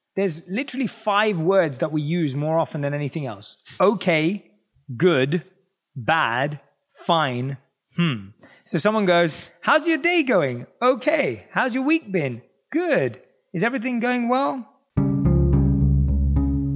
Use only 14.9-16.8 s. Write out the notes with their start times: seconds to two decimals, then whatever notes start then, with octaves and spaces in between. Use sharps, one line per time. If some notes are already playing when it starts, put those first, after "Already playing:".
14.97 C#3 G3
15.25 C#2 F3
15.53 C#3 G3
15.81 C#2
16.08 C#2
16.36 C#3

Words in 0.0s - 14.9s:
there's literally five words that we use more often than anything else. Okay, good, bad, fine, hmm. So someone goes, how's your day going? Okay. How's your week been? Good. Is everything going well?